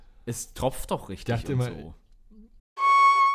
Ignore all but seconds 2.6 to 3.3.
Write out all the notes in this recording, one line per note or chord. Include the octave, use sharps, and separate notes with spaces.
C#6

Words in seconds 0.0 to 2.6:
Es tropft doch richtig dachte und immer- so.